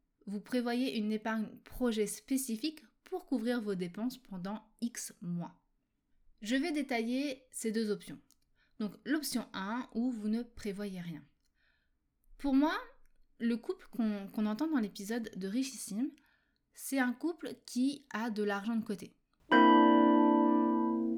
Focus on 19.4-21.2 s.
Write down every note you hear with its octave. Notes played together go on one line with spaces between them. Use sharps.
A#3 C4 D4 E4 B5 G6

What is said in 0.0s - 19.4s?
vous prévoyez une épargne projet spécifique pour couvrir vos dépenses pendant X mois. Je vais détailler ces deux options. Donc l'option 1 où vous ne prévoyez rien. Pour moi, le couple qu'on entend dans l'épisode de Richissime, c'est un couple qui a de l'argent de côté.